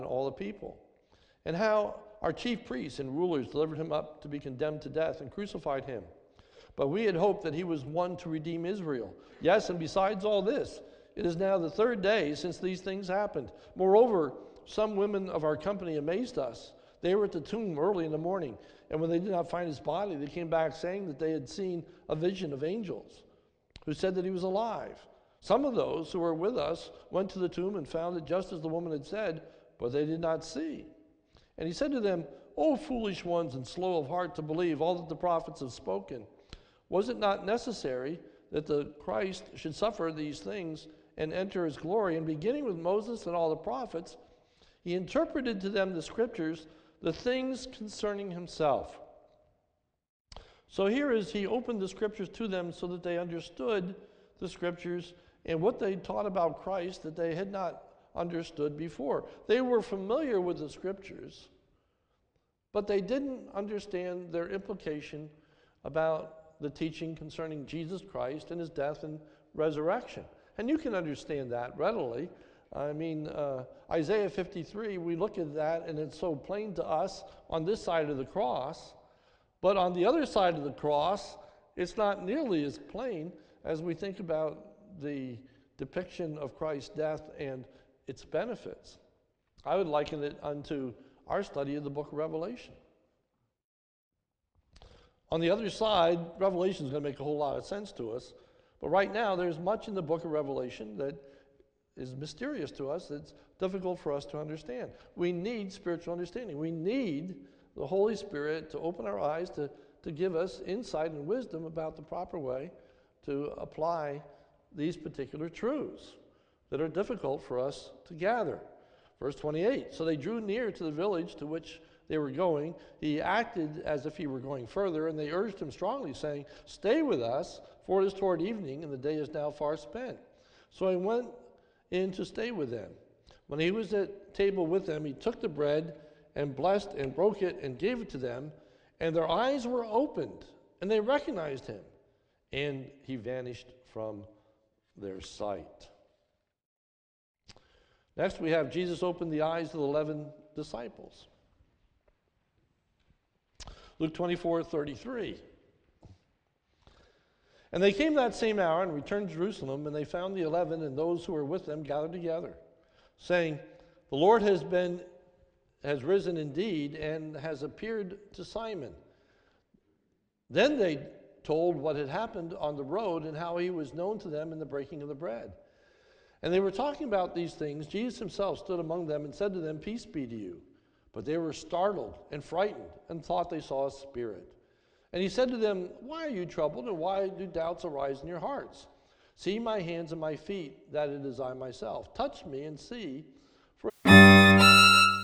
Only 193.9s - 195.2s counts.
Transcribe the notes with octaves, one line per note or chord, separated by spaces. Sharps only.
G2 D#6 A6
E6 F6